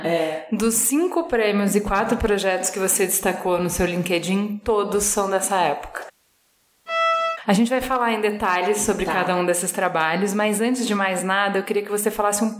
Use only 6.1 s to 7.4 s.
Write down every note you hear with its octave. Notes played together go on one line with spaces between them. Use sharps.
E5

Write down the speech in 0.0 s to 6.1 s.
É. Dos cinco prêmios e quatro projetos que você destacou no seu LinkedIn, todos são dessa época.